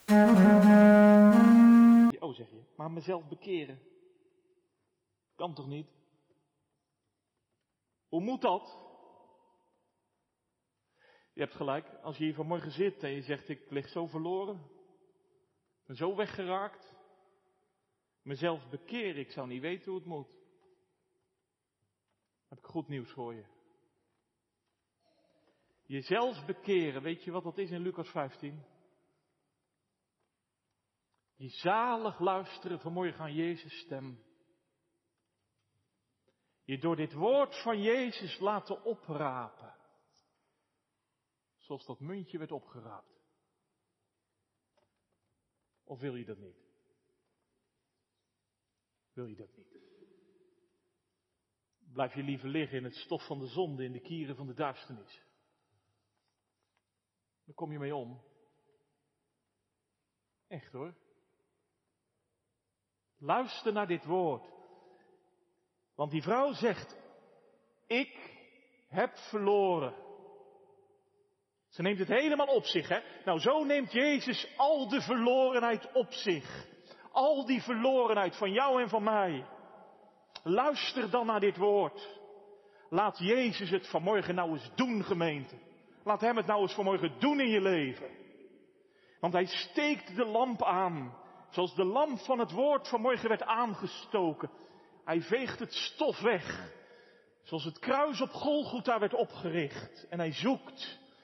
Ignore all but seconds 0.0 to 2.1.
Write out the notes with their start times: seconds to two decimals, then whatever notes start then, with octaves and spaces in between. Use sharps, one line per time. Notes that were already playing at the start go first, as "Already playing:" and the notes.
0.09 G#3
0.26 A#3
0.35 F#3
0.44 G#3
0.62 G#3
1.32 A#3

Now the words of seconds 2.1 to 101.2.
je, oh zeg je, maar mezelf bekeren. Kan toch niet? Hoe moet dat? Je hebt gelijk, als je hier vanmorgen zit en je zegt ik lig zo verloren, ben zo weggeraakt, mezelf bekeren, ik zou niet weten hoe het moet. heb ik goed nieuws voor je. Jezelf bekeren, weet je wat dat is in Lucas 15? Je zalig luisteren vanmorgen aan Jezus' stem. Je door dit woord van Jezus laten oprapen. Zoals dat muntje werd opgeraapt. Of wil je dat niet? Wil je dat niet? Blijf je liever liggen in het stof van de zonde, in de kieren van de duisternis. Dan kom je mee om. Echt hoor. Luister naar dit woord. Want die vrouw zegt, ik heb verloren. Ze neemt het helemaal op zich, hè? Nou, zo neemt Jezus al de verlorenheid op zich. Al die verlorenheid van jou en van mij. Luister dan naar dit woord. Laat Jezus het vanmorgen nou eens doen, gemeente. Laat Hem het nou eens vanmorgen doen in je leven. Want Hij steekt de lamp aan. Zoals de lamp van het woord vanmorgen werd aangestoken. Hij veegt het stof weg. Zoals het kruis op Golgotha werd opgericht. En hij zoekt.